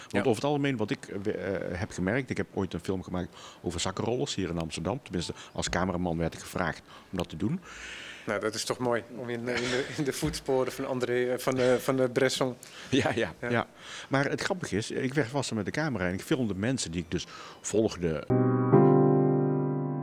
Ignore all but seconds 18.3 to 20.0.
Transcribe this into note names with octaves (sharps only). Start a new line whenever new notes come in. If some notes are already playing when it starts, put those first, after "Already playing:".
Already playing: B2 G3 C4 D#4
D3 G3 C4 F4